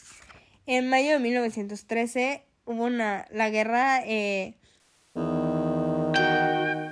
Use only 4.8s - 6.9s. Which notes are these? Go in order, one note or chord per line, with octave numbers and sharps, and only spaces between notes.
E2 D#3
F#4 G5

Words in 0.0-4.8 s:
en mayo de 1913 hubo una... La guerra